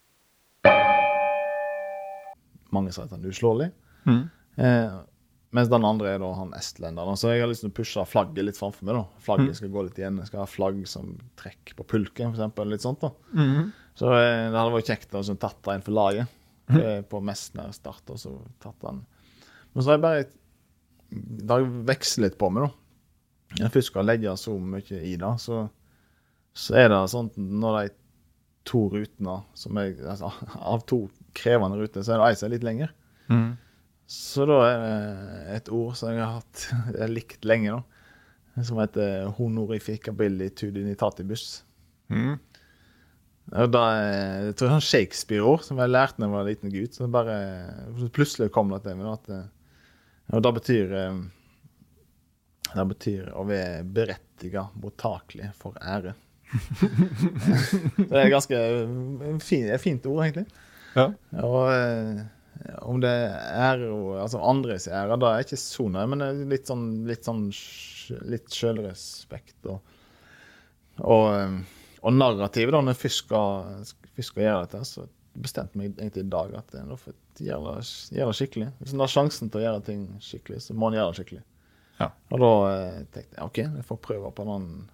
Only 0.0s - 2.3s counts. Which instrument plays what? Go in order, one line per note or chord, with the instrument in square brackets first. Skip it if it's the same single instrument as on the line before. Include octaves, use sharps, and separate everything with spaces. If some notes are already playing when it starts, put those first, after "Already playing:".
[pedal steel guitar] D5 G5 G#5 C6 D#6